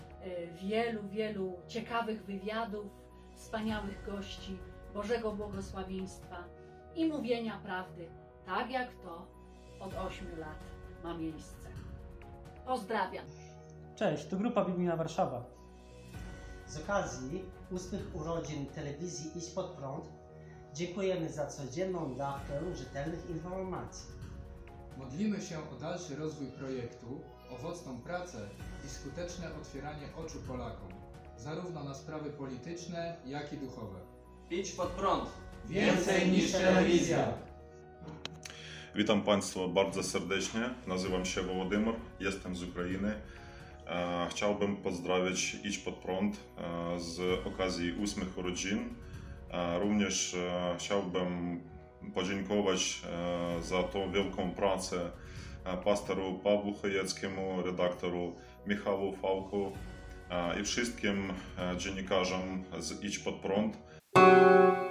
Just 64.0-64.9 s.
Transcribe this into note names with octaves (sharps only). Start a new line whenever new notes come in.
F#3 G4 C#6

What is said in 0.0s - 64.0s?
y, wielu, wielu ciekawych wywiadów, wspaniałych gości, Bożego błogosławieństwa i mówienia prawdy, tak jak to od 8 lat ma miejsce. Pozdrawiam. Cześć, to Grupa Biblijna Warszawa. Z okazji ósmych urodzin telewizji Idź Pod Prąd dziękujemy za codzienną dawkę rzetelnych informacji. Modlimy się o dalszy rozwój projektu, owocną pracę i skuteczne otwieranie oczu Polakom, zarówno na sprawy polityczne, jak i duchowe. Idź pod prąd. Więcej niż telewizja. Witam Państwa bardzo serdecznie. Nazywam się Wołodymyr, jestem z Ukrainy. E, Chciałbym pozdrowić Idź pod prąd e, z okazji ósmych urodzin. Również e, chciałbym podziękować e, za tą wielką pracę e, pastoru Pawłu Chojeckiemu, redaktoru Michału Fałku i wszystkim dziennikarzom z Idź pod prąd